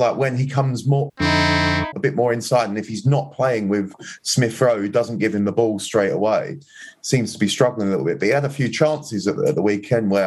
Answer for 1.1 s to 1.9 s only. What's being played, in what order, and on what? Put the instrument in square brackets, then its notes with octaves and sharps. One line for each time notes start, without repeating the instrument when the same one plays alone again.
[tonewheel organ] F2 D3 C#6 [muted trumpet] C4 [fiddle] D#4 E4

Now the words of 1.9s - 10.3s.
a bit more inside, and if he's not playing with Smith Rowe, who doesn't give him the ball straight away, seems to be struggling a little bit. But he had a few chances at the, at the weekend where